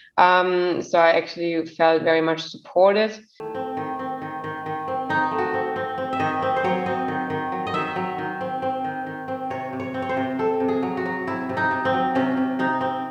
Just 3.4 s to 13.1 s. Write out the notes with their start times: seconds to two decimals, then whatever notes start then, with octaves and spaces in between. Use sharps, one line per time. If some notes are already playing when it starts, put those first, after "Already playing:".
Already playing: D#3 A3 E4
3.55 C4
3.77 D#3
3.99 C4
4.22 D#3
4.44 D#3
4.66 D#3
4.88 C4
5.09 D#3 D#4
5.31 A3
5.38 F#4
5.54 C4
5.76 C4
5.98 C4
6.13 E5
6.20 D#3 D#5
6.42 C4
6.56 C5
6.64 F#3 C#5
6.86 C4 D#5
7.08 D#3
7.30 D#3
7.52 F#3
7.67 D#5
7.74 D#3 E5
7.96 F#3
8.18 D#3
8.41 C4
8.62 C4
8.84 D#3
9.06 D#3
9.28 C4
9.50 C3 C#5
9.73 C3
9.80 C#5
9.94 C4
10.02 C#5
10.09 C5
10.17 C3
10.39 C4 A4
10.60 C3
10.68 G#4
10.83 F#3
10.97 F#4
11.05 F#3
11.27 C3 E4
11.49 C3
11.57 D#4
11.71 C3
11.85 C4
11.93 F#3
12.15 C3 C#4
12.37 C3
12.59 C3 D#4
12.81 C4